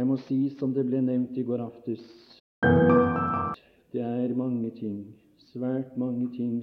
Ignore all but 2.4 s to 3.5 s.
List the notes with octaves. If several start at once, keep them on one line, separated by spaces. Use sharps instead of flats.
F#2 E3 B3 G6
D6
E6
D6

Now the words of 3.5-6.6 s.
det er mange ting, svært mange ting,